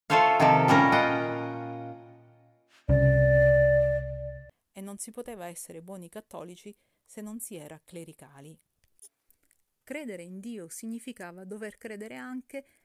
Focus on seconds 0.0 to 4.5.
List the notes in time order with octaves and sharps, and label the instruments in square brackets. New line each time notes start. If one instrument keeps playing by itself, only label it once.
[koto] A3 F4 A4 C5 C#5 F5
C3 D#3 F3 G4 A4
A#2 G3 C#4 A#4
F4 D#5 F#5 G5
[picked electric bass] C2 C#3 [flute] D5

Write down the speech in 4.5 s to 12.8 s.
e non si poteva essere buoni cattolici se non si era clericali. Credere in Dio significava dover credere anche